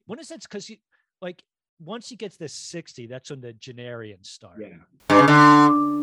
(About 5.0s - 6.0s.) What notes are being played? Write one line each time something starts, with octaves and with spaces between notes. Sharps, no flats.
G2
C#3
D3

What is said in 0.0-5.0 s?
When is that? Because you like once you get to the 60, that's when the genarians start, Yeah.